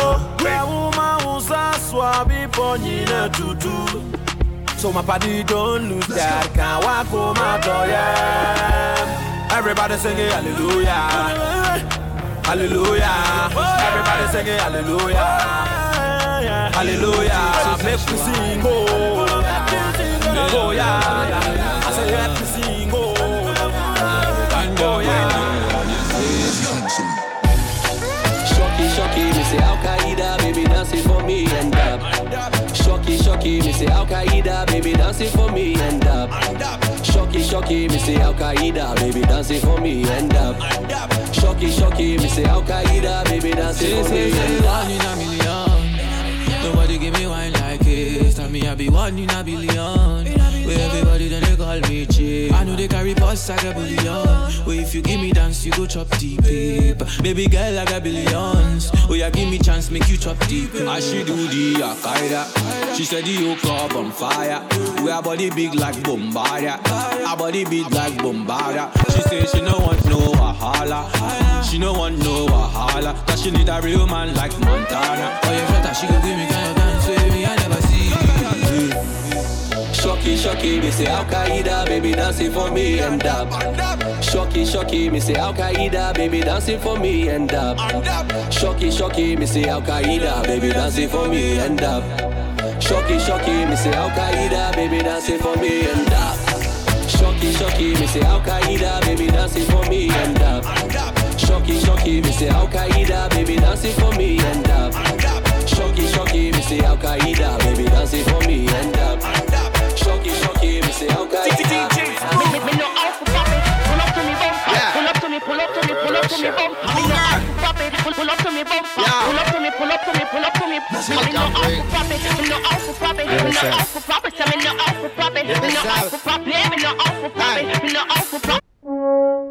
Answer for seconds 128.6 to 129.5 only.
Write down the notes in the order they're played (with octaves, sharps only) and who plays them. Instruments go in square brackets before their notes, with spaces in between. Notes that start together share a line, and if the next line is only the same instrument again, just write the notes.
[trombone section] C#4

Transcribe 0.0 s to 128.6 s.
Kwa uma usa swabi ponyine tutu So my party don't lose that Can walk home after yeah. Everybody singing hallelujah. Hallelujah. Everybody singing hallelujah. Hallelujah. Make me sing oh. Oh yeah. I say let me sing oh. Oh yeah. Shocky, shocky, me say Al Qaeda, baby dancing for me and up. Shocky, shocky, me say Al Qaeda, baby dancing for me and up. Shocky, shocky, me say Al Qaeda, baby dancing for me and up. Shocky, shocky, me say Al Qaeda, baby dancing for me and up. One in a million. Nobody give me wine like this. Tell me I be one in a billion. Where everybody then they call me cheap. I know they carry boss like a billion. Where if you give me dance, you go chop deep. Babe. Baby girl, I got billions. Oh yeah, give me chance, make you chop deep. I she do the Akaida. She said the yoke up on fire. We our body big like Bombardia. Our body big like Bombardia. She say she no want no wahala. She no want no wahala. Cause she need a real man like Montana. Oh yeah, she go give me kind of dance with Shocky, shocky, me say Al Qaeda, baby dancing for me and up. Shocky, shocky, me say Al Qaeda, baby dancing for me and up. Shocky, shocky, me say Al Qaeda, baby dancing for me and up. Shocky, shocky, me say Al Qaeda, baby dancing for me and up. Shocky, shocky, me say Al Qaeda, baby dancing for me and up. Shocky, shocky, me say Al Qaeda, baby dancing for me and up. Shocky, shocky, me say Al Qaeda, baby dancing for me and up. Shocky, shocky, me say Al Qaeda. Me, me no out for pop. Pull up to me bumper. Pull up to me, pull up to me, pull up to me bumper. Me no out for pop. Pull, pull up to me bumper. Pull up to me, pull up to me, pull up to me. Me no out for pop. Me no out for pop. Me no out for pop. Me no out for pop. Me no out for pop. Me no out for pop. Me no out for pop.